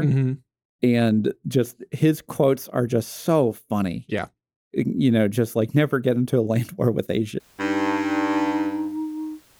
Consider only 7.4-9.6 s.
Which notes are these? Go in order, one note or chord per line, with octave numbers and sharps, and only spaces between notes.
G2 D#4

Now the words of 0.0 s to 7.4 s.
hmm and just his quotes are just so funny. Yeah. You know, just like never get into a land war with Asia.